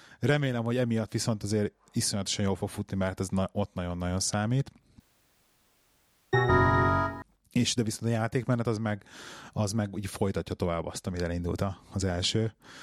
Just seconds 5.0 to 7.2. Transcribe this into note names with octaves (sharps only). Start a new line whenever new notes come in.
B2 F#4 G4 G#5 E6 A#6
F#1 E4 G#4 A#4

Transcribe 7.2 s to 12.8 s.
És de viszont a játékmenet az meg, az meg úgy folytatja tovább azt, amit elindult az első.